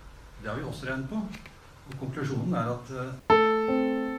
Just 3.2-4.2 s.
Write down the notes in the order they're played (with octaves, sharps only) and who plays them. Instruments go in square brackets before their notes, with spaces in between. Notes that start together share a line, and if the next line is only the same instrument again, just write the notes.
[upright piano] A3 [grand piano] A4
[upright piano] C4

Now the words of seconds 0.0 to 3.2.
Det har vi også regnet på. Og konklusjonen er at